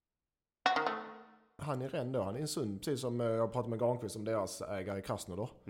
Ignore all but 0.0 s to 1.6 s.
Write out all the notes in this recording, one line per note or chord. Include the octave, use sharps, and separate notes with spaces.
F#4
D#3
A3